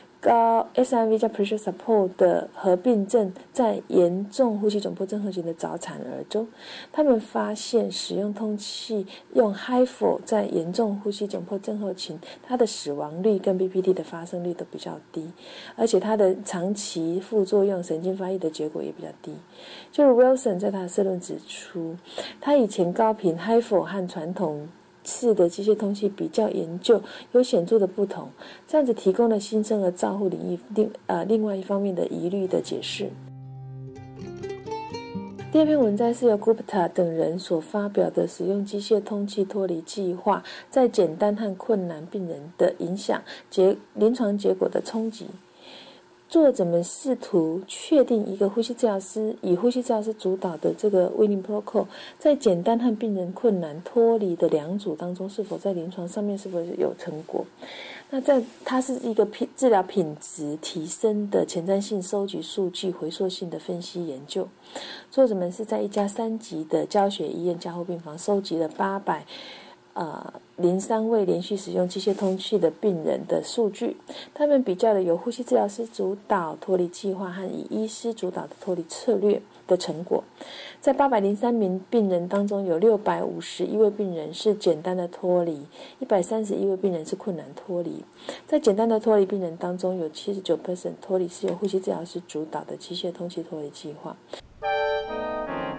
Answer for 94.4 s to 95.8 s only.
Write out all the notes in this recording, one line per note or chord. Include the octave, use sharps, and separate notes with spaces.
A4 D5 G5
A3 B3 D#4 D#5
D#3 F3 F#3 A3 C4 C#4